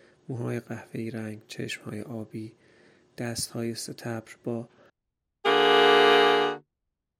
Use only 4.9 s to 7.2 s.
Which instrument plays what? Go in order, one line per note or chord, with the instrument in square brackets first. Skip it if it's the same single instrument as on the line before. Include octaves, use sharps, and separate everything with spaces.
[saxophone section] D3 A#3 F#4 G#4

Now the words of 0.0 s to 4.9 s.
موهای قهوه‌ای رنگ چشمهای آبی دستهای ستبر با